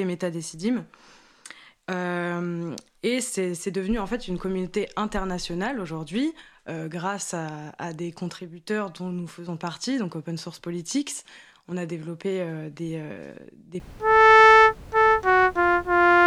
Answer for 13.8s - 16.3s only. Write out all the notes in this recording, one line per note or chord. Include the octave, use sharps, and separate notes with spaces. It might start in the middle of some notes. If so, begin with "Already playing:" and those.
A4
A4
F#4
F4
F4